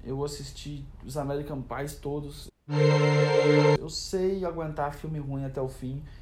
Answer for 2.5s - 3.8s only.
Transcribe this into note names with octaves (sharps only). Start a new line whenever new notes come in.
D3 A4 A#4 C5 C7